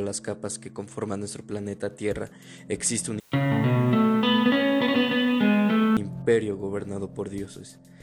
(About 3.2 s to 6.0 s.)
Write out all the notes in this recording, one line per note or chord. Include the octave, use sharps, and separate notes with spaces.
C#3
A2
B2
A3
B3
B3
C#4
B3
C#4
B3
B3
G#3
A3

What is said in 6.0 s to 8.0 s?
imperio gobernado por dioses,